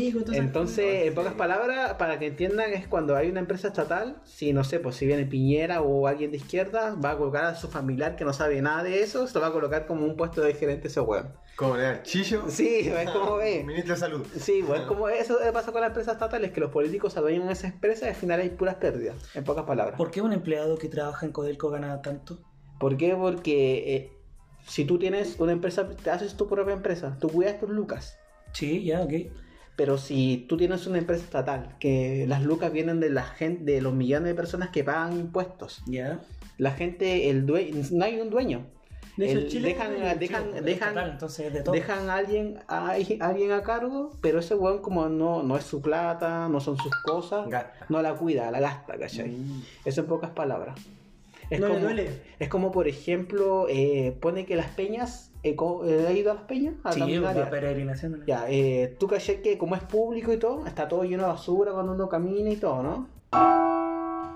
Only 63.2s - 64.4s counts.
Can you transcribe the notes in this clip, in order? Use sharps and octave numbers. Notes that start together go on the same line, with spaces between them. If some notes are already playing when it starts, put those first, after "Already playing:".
E4 F#5 G5 C#6 E6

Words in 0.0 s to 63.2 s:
Entonces, en pocas palabras, para que entiendan, es cuando hay una empresa estatal, si no sé, pues si viene Piñera o alguien de izquierda, va a colocar a su familiar que no sabe nada de eso, se lo va a colocar como un puesto de gerente ese weón. Como le da chillo. Sí, es como ve. Ministro de Salud. Sí, pues es como eso pasa con las empresas estatales, que los políticos adueñan de esas empresas y al final hay puras pérdidas, en pocas palabras. ¿Por qué un empleado que trabaja en Codelco gana tanto? ¿Por qué? Porque eh, si tú tienes una empresa, te haces tu propia empresa, tú cuidas tus lucas. Sí, ya, ok. Pero si tú tienes una empresa estatal, que las lucas vienen de la gente, de los millones de personas que pagan impuestos, Ya. la gente, el dueño, no hay un dueño. De hecho, El- Chile dejan, dueño, dejan, Sí, dejan, estatal, entonces es de todo. dejan a alguien, a, a alguien a cargo, pero ese weón como no, no es su plata, no son sus cosas, Gasta. no la cuida, la gasta, ¿cachai? Mm. Eso en pocas palabras. Es No le como, duele. Es como, por ejemplo, eh, pone que las peñas, eh, eh, ¿has ido a las peñas? A Sí, ya. peregrinación. Ya, eh, tú caché que como es público y todo, está todo lleno de basura cuando uno camina y todo, ¿no?